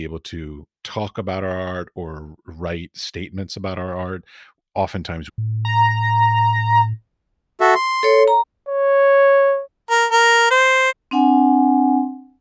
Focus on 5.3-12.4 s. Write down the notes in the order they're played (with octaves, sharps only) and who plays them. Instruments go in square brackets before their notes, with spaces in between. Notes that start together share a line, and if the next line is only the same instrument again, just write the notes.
[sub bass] A2
[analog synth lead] A#5
[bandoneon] F#4 A4 E5
C6
[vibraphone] A4 C#5
A#5
[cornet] C#5
[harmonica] A#4
A#4
C5
[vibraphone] C4 D4 F#5 G#5